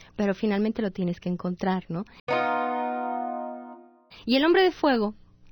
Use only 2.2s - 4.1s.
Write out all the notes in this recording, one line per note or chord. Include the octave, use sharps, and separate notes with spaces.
B3 D#4 F4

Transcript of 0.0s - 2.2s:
pero finalmente lo tienes que encontrar, ¿no?